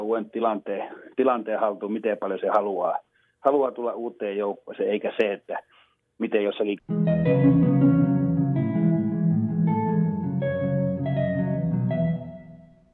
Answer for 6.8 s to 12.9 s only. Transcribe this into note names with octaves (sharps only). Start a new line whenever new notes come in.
E3 G#3
E2 D#5
C#3 F#3 B4
E2 C#4
C#3 F#3 B3
E2 C#4
C#3 F#3
E2
C#3 F#3
A2 E4
E3 G#3
A2
E3 G#3
A2
E3 G#3
A2 A4
E3 G#3
F#2
C#3 F#3
F#2 C#5
C#3 F#3
F#2
C#3 F#3
E5
F#2 D#5
C#3 F#3
E2
B2 F#3
E2 E5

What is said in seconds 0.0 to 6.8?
uuden tilanteen, tilanteen haltuun, miten paljon se haluaa, haluaa tulla uuteen joukkoon, eikä se, että miten jossakin